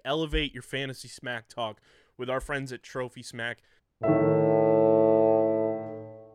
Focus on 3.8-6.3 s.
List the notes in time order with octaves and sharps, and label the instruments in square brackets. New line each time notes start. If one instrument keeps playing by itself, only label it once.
[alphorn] A2 [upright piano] D#3 E5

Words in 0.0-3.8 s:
Elevate your fantasy smack talk with our friends at Trophy Smack.